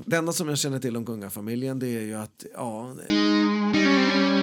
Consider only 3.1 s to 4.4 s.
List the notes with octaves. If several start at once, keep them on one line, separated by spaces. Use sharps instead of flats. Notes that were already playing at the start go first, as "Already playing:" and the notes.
Already playing: G#3 D#4
G3 D#4
C#4
C4
C#4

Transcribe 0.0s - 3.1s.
Det enda som jag känner till om kungafamiljen det är ju att ja,